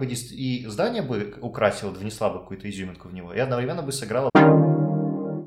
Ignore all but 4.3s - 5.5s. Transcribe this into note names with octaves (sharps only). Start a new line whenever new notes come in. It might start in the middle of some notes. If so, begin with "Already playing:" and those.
D3 D#3 G3 C#4 F4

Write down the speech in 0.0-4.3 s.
бы и здание бы украсила, внесла бы какую-то изюминку в него, и одновременно бы сыграла